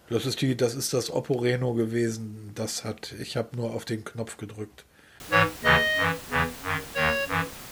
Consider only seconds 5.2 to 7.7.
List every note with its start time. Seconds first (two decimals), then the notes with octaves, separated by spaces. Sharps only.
5.31 G#2 E3 C#5
5.64 D#2 C#3 E3 D#5
5.97 F#2 E3
6.30 E2 C#3 E3
6.63 F#2 D#3
6.95 D#2 D#3 C#5
7.28 F#2 E3